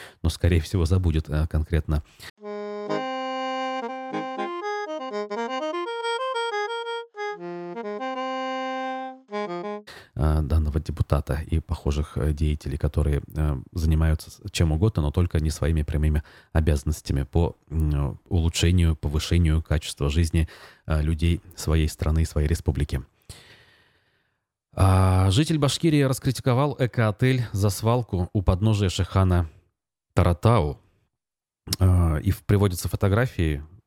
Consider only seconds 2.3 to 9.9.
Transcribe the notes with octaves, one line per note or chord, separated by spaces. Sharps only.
G#3
D#3 G#3 C4
A#3
C4
D#3 G#3 C4
G#3 C4 F4
G#4
D#4
C4
G#3
G#3
A#3
C4
D#4
F4
A#4
A#4
C5
A#4
G#4
A#4
A#4
G#4
F3
A#3
G#3
C4
C4
G#3
F3
G#3